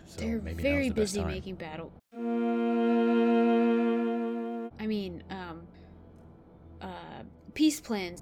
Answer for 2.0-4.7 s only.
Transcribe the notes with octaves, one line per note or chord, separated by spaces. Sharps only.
A#3 F4